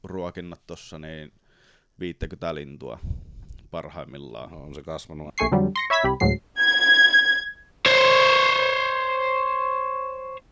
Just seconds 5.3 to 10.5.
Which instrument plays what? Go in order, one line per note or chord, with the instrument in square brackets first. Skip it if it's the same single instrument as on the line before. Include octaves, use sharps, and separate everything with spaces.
[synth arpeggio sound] A#1 A3 G#5 C#6 C7
F2 D3 F#3 G3
C6 A#6 C#7
C#5 E5 B5 E6 G#6 B6
C2 G4 B5
D2 A2 F#3 G#3 C7
[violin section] G#6
[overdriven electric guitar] C5 C#5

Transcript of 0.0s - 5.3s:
ruokinnat tossa, niin 50 lintua parhaimmillaan. No, on se kasvanut